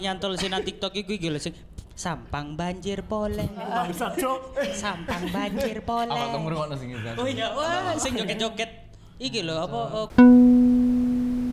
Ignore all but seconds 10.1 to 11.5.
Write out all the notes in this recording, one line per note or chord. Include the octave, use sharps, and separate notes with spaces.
B3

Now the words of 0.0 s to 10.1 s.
nyantol sih nanti TikTok itu gila sih. Sampang banjir pole. Sampang banjir pole. Apa kamu ngrungokno nasi iki. Oh iya, wah sing joget-joget. Iki lho apa